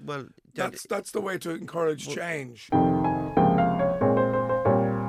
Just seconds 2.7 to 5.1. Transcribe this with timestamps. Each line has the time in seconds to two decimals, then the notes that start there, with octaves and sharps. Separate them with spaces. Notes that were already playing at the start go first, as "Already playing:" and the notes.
2.72 F2 C3 D#3 G5
3.04 G#5
3.37 C#2 C3 F3 A#3 G5
3.58 F5
3.79 C#5
4.01 A#2 G#3 C4 C#5
4.17 C5
4.33 C5
4.49 C5
4.65 A#2 G3 C4 C#5